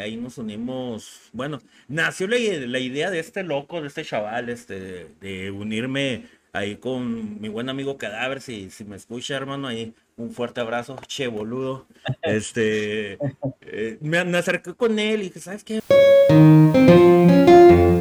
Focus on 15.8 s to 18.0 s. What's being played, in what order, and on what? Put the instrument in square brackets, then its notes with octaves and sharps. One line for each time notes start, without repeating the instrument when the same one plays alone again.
[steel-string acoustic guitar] C#5
D#3
C4
F3
C#4
F4
F2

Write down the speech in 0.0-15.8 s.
ahí nos unimos, bueno, nació la, idea de este loco, de este chaval, este, de unirme ahí con mi buen amigo Cadáver, si, si me escucha, hermano, ahí un fuerte abrazo, che boludo. Este, eh, me, acerqué con él y dije, ¿sabes qué?